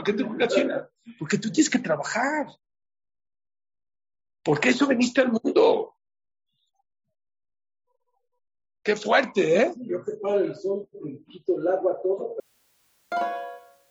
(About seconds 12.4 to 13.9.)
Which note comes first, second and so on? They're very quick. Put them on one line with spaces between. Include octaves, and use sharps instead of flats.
F5 B4 C#5